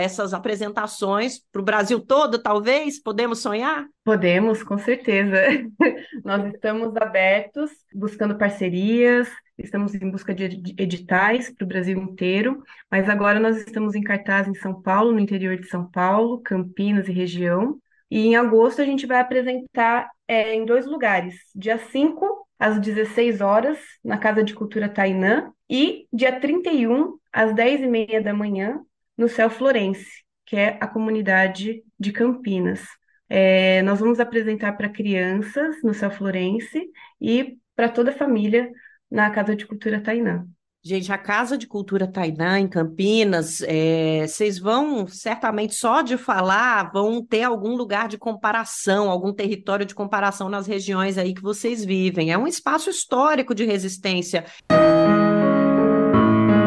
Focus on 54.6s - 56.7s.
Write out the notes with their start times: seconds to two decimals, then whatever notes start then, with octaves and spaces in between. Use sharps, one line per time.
54.70 E3 D#5
55.05 G#3
55.42 C#4
55.77 A3
56.13 A2
56.48 G#3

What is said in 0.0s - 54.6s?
essas apresentações para o Brasil todo, talvez? Podemos sonhar? Podemos, com certeza. Nós estamos abertos, buscando parcerias, estamos em busca de editais para o Brasil inteiro, mas agora nós estamos em cartaz em São Paulo, no interior de São Paulo, Campinas e região. E em agosto a gente vai apresentar é, em dois lugares, dia 5 às 16 horas, na Casa de Cultura Tainã, e dia 31 às 10 e meia da manhã, no Céu Florense, que é a comunidade de Campinas. É, nós vamos apresentar para crianças no Céu Florense e para toda a família na Casa de Cultura Tainã. Gente, a Casa de Cultura Tainã, em Campinas, é, vocês vão, certamente, só de falar, vão ter algum lugar de comparação, algum território de comparação nas regiões aí que vocês vivem. É um espaço histórico de resistência